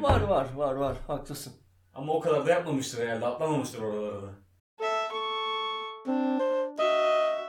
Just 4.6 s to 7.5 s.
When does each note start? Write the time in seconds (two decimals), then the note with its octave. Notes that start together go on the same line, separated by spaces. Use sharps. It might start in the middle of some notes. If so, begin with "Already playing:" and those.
4.79 A4 E5
5.12 A4 C#6
6.07 C4 D4
6.40 C5
6.79 F#4 D#5 E5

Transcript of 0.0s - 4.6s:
Var var var var haklısın. Ama o kadar da yapmamıştır herhalde. Atlamamıştır oralara da.